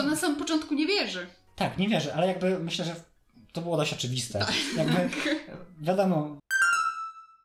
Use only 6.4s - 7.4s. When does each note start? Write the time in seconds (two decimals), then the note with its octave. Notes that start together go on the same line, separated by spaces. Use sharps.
6.51 G6
6.62 F6
6.73 E6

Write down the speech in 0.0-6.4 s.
co na samym początku nie wierzy. Tak, nie wierzę, ale jakby myślę, że to było dość oczywiste. Jakby, wiadomo,